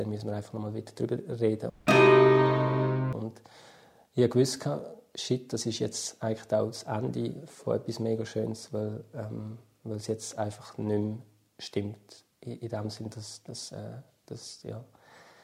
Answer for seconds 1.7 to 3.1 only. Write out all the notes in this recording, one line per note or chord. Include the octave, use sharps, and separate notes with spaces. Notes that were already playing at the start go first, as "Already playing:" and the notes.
A2 C3 G#3 D#4 F#4 G4 D#5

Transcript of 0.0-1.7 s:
dann müssen wir einfach nochmal wieder drüber reden.